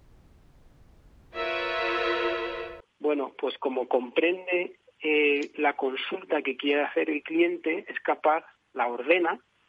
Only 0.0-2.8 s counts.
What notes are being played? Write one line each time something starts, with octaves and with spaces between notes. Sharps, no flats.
F4 A#4 B4 C#5 E5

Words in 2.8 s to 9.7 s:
Bueno, pues como comprende eh, la consulta que quiere hacer el cliente, es capaz, la ordena,